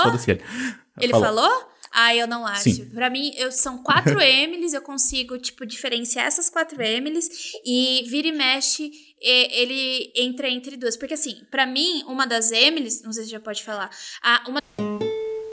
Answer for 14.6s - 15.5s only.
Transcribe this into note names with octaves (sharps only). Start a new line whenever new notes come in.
G#3
A4